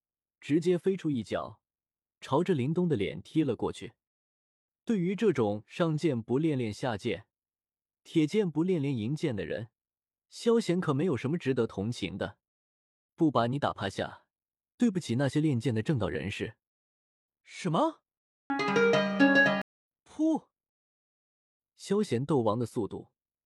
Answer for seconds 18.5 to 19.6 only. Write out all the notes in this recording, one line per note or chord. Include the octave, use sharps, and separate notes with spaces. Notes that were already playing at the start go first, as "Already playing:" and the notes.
Already playing: C#4
G#4
G3
A#4
G3 D#5
C#4 C#5
C#5
G3 D#5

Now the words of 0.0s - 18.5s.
直接飞出一脚，朝着林东的脸踢了过去。对于这种上剑不练练下剑，铁剑不练练银剑的人，萧贤可没有什么值得同情的。不把你打趴下，对不起那些练剑的正道人士。什么？